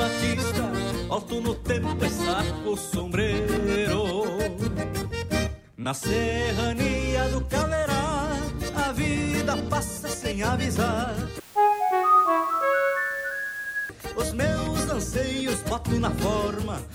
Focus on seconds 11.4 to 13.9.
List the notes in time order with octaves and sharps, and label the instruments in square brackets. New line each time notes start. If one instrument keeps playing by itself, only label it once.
[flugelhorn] G#4 [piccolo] G#5
[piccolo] F#5
[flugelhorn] F#4
[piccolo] D#6
[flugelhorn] E4 [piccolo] C#6
[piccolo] E6
[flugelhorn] C#5
[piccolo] F#6
A6
F#6
G#6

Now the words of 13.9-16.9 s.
Os meus anseios boto na forma